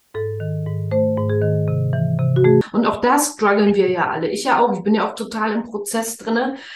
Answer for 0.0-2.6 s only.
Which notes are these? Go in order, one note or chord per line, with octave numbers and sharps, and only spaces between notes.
G#2 A4
D#3
G#2
A3 C5
G#2
G#4
D#3
C3
E3
C3
F#4
A3 G#4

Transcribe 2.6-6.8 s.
Und auch da strugglen wir ja alle. Ich ja auch. Ich bin ja auch total im Prozess drinne,